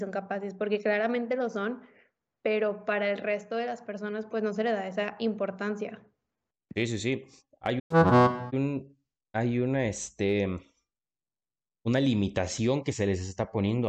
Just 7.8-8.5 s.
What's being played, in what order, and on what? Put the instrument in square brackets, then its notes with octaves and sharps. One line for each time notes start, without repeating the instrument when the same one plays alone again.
[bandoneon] E3
F#2
B2